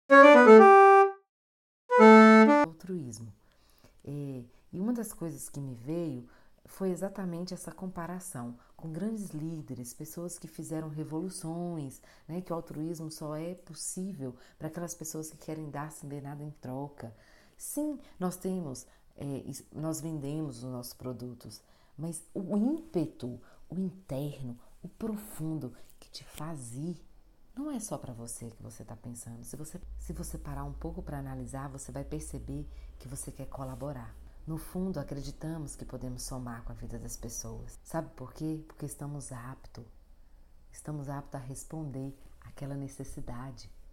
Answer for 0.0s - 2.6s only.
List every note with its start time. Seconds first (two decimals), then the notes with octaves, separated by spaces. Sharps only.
0.11 C#4 C#5
0.22 D4 D5
0.34 B3 B4
0.46 A3 A4
0.59 G4
1.91 B4
1.99 A3 A4
2.47 D4